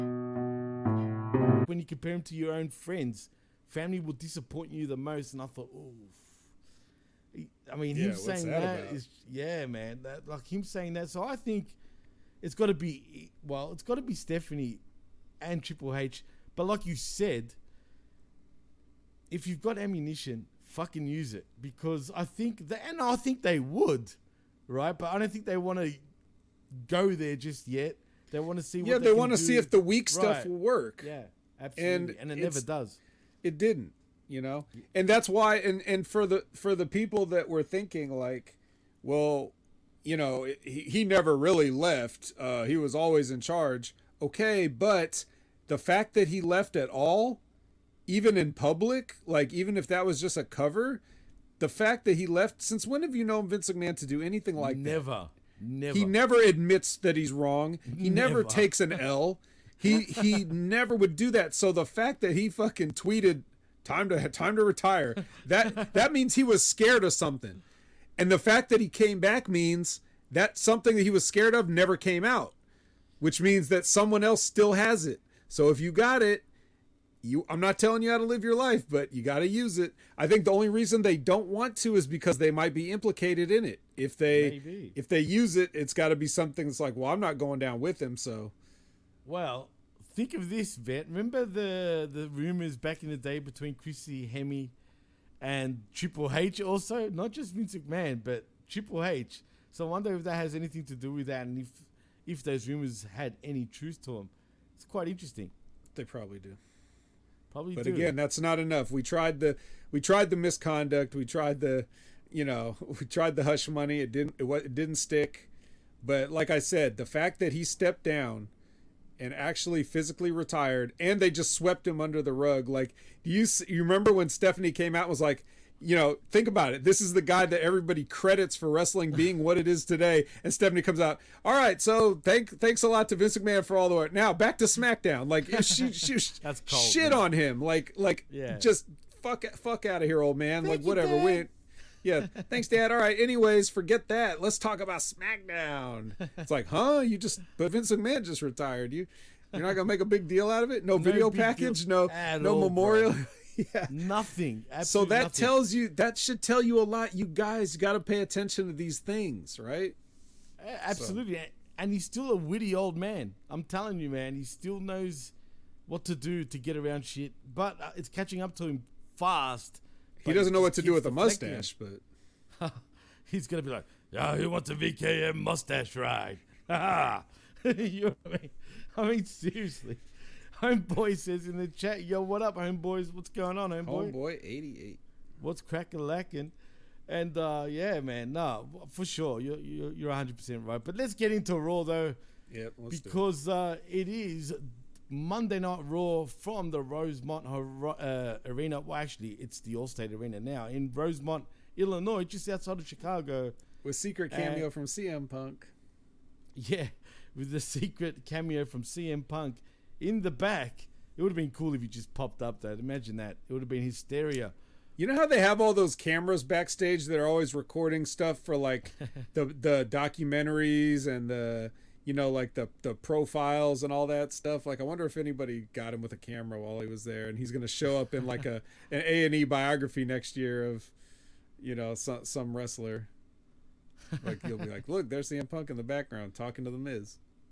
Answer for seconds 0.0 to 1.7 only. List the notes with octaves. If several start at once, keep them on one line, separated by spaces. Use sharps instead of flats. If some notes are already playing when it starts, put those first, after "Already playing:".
Already playing: B2
B2
A2
C3
B2
A2